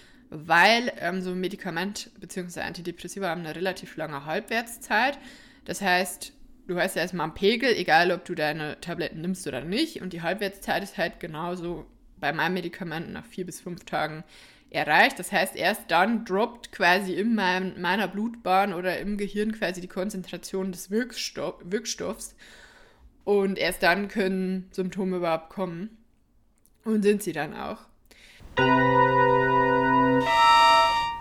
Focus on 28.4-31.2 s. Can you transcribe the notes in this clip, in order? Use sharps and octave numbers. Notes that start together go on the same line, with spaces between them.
C3 B4 A#5
E5 A#5 D6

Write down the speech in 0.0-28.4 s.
weil ähm, so ein Medikament bzw. Antidepressiva haben eine relativ lange Halbwertszeit. Das heißt, du hast ja erstmal einen Pegel, egal ob du deine Tabletten nimmst oder nicht. Und die Halbwertszeit ist halt genauso bei meinem Medikament nach vier bis fünf Tagen erreicht. Das heißt, erst dann droppt quasi in mein, meiner Blutbahn oder im Gehirn quasi die Konzentration des Wirkstoff, Wirkstoffs. Und erst dann können Symptome überhaupt kommen. Und sind sie dann auch.